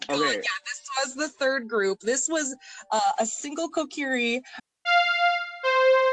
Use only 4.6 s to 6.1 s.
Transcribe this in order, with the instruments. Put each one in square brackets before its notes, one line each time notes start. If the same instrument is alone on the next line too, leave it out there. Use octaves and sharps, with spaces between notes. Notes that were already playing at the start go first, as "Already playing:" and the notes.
[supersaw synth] F5
C5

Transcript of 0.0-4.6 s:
Okay, Yeah, this was the third group. This was uh, a single Kokiri